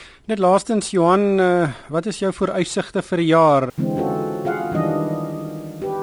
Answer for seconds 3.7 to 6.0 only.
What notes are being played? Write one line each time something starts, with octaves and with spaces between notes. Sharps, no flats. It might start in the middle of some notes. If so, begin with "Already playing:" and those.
D3 E3 G#3 C4
C#4 F4 F#4 A4
F4 G#4 F5 F#5
D#3 E3 G3 D4 D#5
G4 B4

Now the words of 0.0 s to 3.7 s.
Net laastens Johan, uh, wat is jou vooruitsigte vir die jaar?